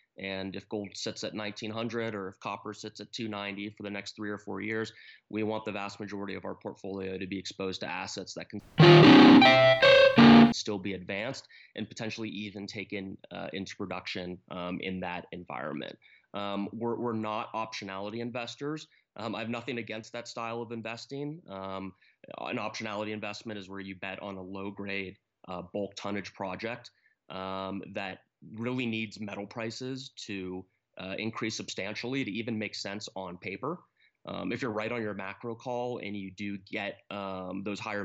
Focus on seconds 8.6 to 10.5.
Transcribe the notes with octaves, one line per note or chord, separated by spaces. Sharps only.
D#3 G3 F4
B3 C#4 D#4 G4
E5 G5
C5 C#5
D3 A#3